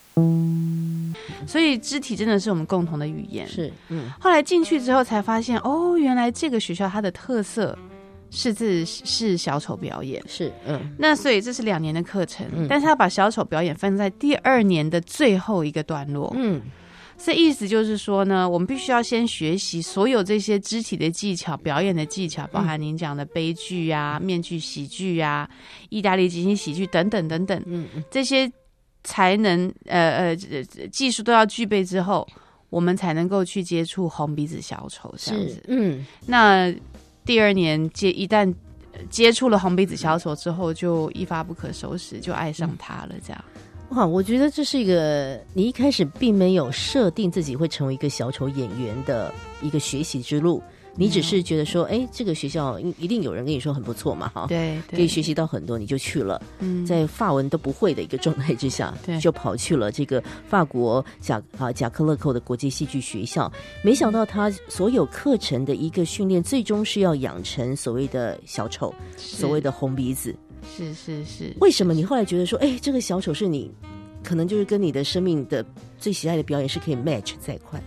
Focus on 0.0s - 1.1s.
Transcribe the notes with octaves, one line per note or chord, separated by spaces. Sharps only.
E3